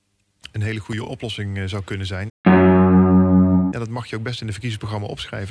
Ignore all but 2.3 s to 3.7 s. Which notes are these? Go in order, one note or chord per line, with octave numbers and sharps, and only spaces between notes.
F#2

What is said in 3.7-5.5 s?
En dat mag je ook best in de verkiezingsprogramma opschrijven...